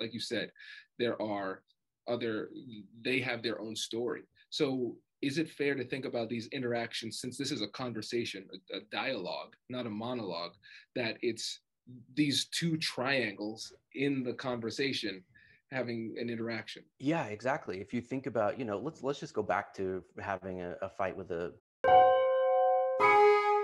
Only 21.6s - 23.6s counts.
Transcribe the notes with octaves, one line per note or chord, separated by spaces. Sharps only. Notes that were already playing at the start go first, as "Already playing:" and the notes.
A#4 C5 F#5
G#4 B5 D#6 C#7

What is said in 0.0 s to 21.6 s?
like you said there are other they have their own story. So is it fair to think about these interactions since this is a conversation, a, a dialogue, not a monologue that it's these two triangles in the conversation having an interaction. Yeah exactly. If you think about you know let's let's just go back to having a, a, fight with a